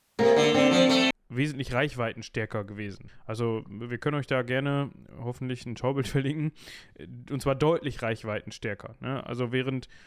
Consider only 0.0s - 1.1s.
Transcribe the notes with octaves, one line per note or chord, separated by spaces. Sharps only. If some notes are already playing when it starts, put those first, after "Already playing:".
C3 A#3
D3
D3 C4
F3
A3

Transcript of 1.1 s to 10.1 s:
wesentlich reichweitenstärker gewesen. Also wir können euch da gerne hoffentlich ein Schaubild verlinken. Und zwar deutlich reichweitenstärker. Ne? Also während,